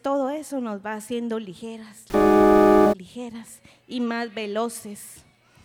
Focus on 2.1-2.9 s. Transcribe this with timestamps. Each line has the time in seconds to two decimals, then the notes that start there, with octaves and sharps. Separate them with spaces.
2.14 G#3 D#4 F#4 G#4 D5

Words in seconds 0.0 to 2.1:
todo eso nos va haciendo ligeras,